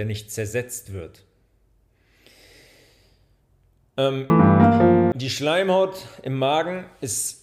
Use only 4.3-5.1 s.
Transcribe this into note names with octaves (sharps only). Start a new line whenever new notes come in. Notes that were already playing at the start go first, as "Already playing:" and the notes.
Already playing: E3 A3
G2
A#3
F3